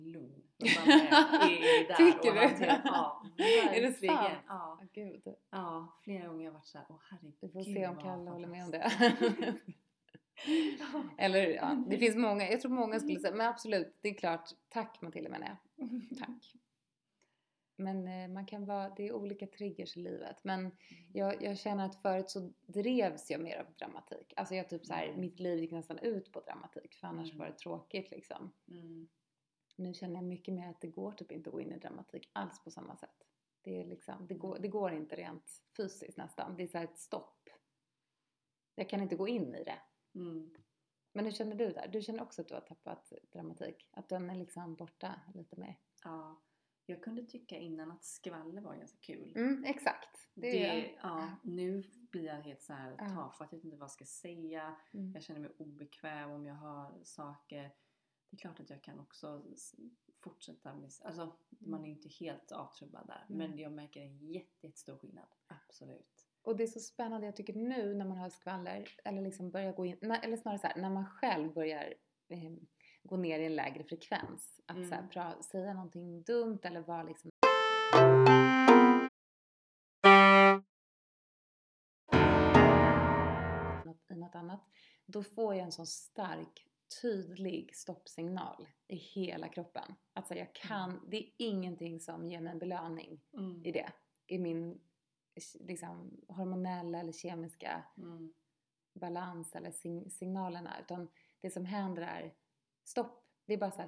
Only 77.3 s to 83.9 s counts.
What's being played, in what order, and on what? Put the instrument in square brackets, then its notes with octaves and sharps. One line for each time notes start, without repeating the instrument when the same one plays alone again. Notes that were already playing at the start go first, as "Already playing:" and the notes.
[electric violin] A4 [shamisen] C5
[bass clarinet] C3 [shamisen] E3 F3 E5
[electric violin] C4 [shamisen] A5
[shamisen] G#3 F4 A#4 [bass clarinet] B3
[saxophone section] G3
[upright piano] F1 D2 D3 [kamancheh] D#4 D5
[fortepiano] E2 A#3 [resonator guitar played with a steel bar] C3 G#4 A#5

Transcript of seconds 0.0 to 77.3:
lugn. Tycker och du? Ja, Är det sant? Ja, Ah, gud. ja, flera gånger har jag varit så här, åh herregud. Vi får se om Kalle håller med om det. fantastiskt." Eller ja, det finns många. Jag tror många skulle säga, men absolut, det är klart. Tack Matilda menar jag. Tack. Men eh, man kan vara, det är olika triggers i livet. Men jag, jag känner att förut så drevs jag mer av dramatik. Alltså jag typ så här, Mm. mitt liv gick nästan ut på dramatik för annars Mm. var det tråkigt liksom. Mm, Nu känner jag mycket mer att det går typ inte att gå in i dramatik alls på samma sätt. Det, är liksom, det, går, det går inte rent fysiskt nästan. Det är så ett stopp. Jag kan inte gå in i det. mm. Men hur känner du där? Du känner också att du har tappat dramatik? Att den är liksom borta lite mer? Ja, jag kunde tycka innan att skvaller var ganska kul. Mm, exakt. Det Det, ja, nu blir jag helt så här tafatt, jag vet inte vad jag ska säga. mm. Jag känner mig obekväm om jag hör saker. Det är klart att jag kan också fortsätta med... Alltså, man är ju inte helt avtrubbad där. Mm. Men jag märker en jätte, jättestor skillnad. Absolut. Och det är så spännande, jag tycker nu när man hör skvaller, eller liksom börjar gå in, eller snarare så här, när man själv börjar eh, gå ner i en lägre frekvens, att Mm. så här, pra, säga någonting dumt eller vara liksom